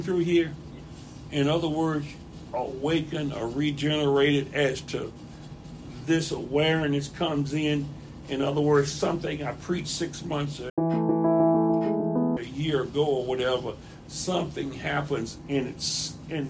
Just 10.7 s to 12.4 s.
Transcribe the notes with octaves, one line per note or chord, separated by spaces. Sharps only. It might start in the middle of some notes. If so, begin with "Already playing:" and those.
E3
A3
E3
E4
E3
A3
E4
G#3
E3
B3